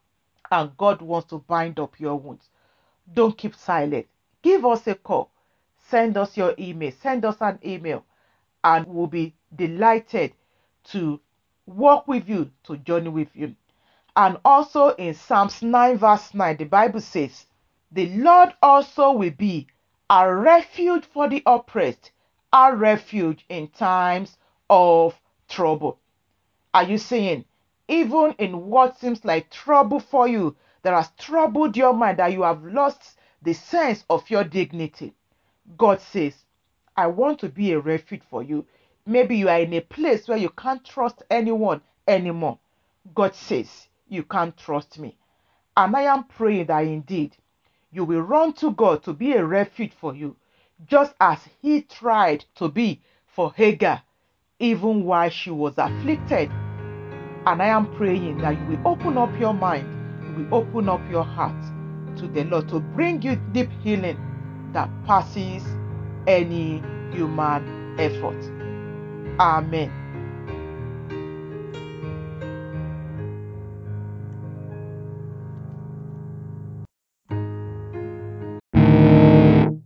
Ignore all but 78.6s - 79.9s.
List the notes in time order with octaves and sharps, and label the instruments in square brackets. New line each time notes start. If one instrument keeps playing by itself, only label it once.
[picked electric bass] D2 A2 D3 [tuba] D#3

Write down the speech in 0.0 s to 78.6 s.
and God wants to bind up your wounds. Don't keep silent. Give us a call. Send us your email. Send us an email and we'll be delighted to walk with you, to journey with you. And also in Psalms 9, verse 9, the Bible says, The Lord also will be a refuge for the oppressed, a refuge in times of trouble. Are you saying, even in what seems like trouble for you, that has troubled your mind, that you have lost the sense of your dignity? God says, I want to be a refuge for you. Maybe you are in a place where you can't trust anyone anymore. God says, You can't trust me. And I am praying that indeed you will run to God to be a refuge for you, just as He tried to be for Hagar, even while she was afflicted. And I am praying that you will open up your mind, you will open up your heart to the Lord to bring you deep healing that passes any human effort. Amen.